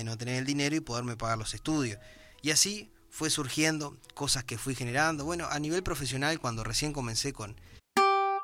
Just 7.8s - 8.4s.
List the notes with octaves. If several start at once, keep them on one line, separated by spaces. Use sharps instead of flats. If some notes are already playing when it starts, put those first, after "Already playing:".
G4